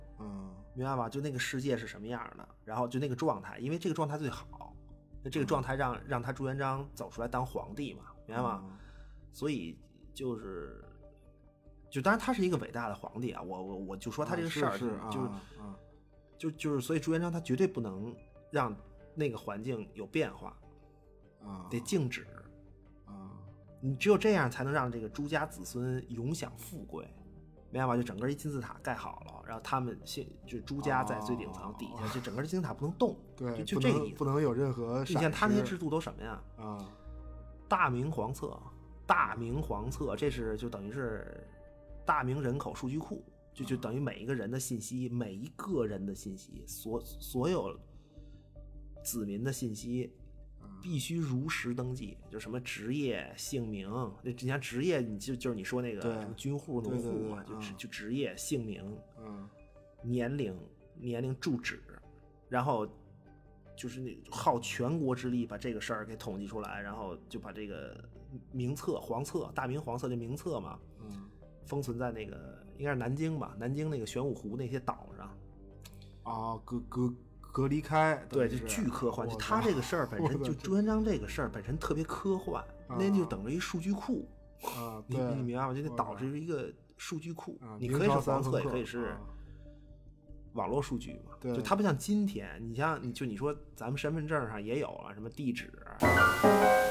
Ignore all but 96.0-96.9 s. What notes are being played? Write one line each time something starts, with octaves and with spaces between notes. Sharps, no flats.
D#1 F2 F#4 B6
D6 F6 F#6
G3 C4 G#4 D#5
C5 F#5